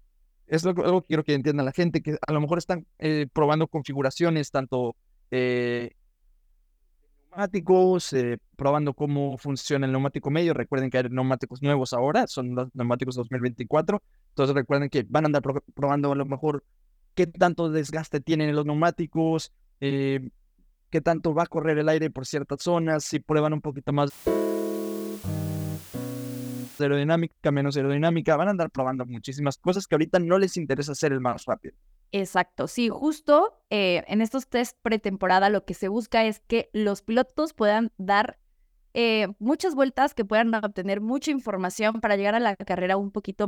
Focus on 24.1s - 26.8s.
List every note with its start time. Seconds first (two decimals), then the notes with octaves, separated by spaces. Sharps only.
24.27 G#3 E4 F#4 A4 C5
25.24 G2 D#3
25.94 B2 B3 C#4